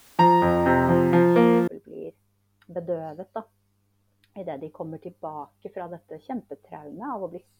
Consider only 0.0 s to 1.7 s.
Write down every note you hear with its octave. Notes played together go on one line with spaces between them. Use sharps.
F3 A#5
F2
C3
F3
F3
A#3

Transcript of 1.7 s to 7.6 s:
blir bedøvet da, idet de kommer tilbake fra dette kjempetraumet av å bli